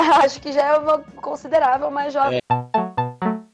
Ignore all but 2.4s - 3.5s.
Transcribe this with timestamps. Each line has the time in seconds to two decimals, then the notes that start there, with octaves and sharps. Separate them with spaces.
2.50 B2 A5
2.74 F#3 A3 A5
2.97 B2 A5
3.22 F#3 A3